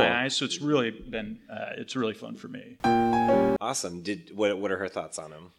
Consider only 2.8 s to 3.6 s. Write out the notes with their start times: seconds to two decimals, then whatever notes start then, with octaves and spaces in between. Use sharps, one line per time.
2.84 A#2 G5
3.13 G#5
3.28 G3 C#4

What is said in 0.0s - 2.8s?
my eyes. So it's really been, uh, it's really fun for me.